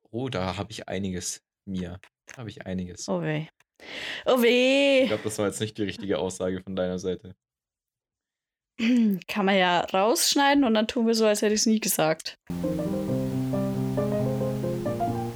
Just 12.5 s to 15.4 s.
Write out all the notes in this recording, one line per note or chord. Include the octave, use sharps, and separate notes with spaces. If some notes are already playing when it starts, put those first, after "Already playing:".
Already playing: F2
D#3 C5
D5
G3
C5
C3 C5
C3
G3 D5
C3
G#3 D5
D#5
C3
C5
G#3 C5
F3 C5
A#2 D5
F5
A#2
G5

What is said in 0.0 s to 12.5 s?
Oh, da habe ich einiges. Mir. Habe ich einiges. Oh weh. Oh Ich weh. glaube, das war jetzt nicht die richtige Aussage von deiner Seite. Kann man ja rausschneiden und dann tun wir so, als hätte ich es nie gesagt.